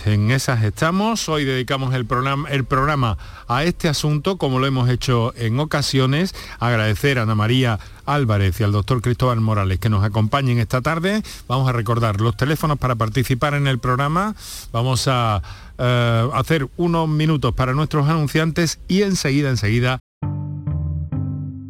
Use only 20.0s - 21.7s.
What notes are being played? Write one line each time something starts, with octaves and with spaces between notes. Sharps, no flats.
G2 D3 D4
E2 D3
G2 D3 C4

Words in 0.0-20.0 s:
En esas estamos. Hoy dedicamos el programa, el programa a este asunto, como lo hemos hecho en ocasiones. Agradecer a Ana María Álvarez y al doctor Cristóbal Morales que nos acompañen esta tarde. Vamos a recordar los teléfonos para participar en el programa. Vamos a eh, hacer unos minutos para nuestros anunciantes y enseguida, enseguida